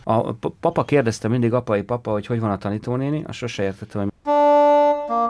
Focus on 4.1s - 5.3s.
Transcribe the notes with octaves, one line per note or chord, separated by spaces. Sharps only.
D4
A#3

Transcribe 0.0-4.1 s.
A papa kérdezte mindig, apai papa, hogy hogy van a tanítónéni, azt sose értettem, hogy